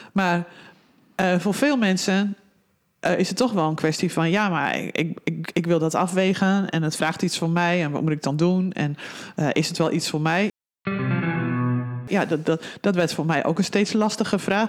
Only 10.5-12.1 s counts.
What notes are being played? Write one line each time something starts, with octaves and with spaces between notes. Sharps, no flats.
G3
C3
F3
E3
B2